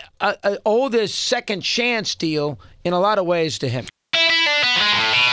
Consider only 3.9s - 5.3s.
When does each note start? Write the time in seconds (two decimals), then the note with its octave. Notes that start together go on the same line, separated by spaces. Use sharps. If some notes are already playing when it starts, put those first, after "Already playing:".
4.15 E4
4.30 E4
4.46 D4
4.63 B3
4.76 F3
4.80 G#3
4.92 B2
4.96 A2
5.13 B2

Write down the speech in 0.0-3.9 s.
uh, uh, owe this second chance deal in a lot of ways to him.